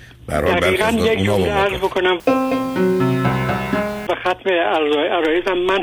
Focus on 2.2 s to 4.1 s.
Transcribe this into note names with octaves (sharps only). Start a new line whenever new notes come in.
C4
C4
F#3
C3
C2
C2
G#3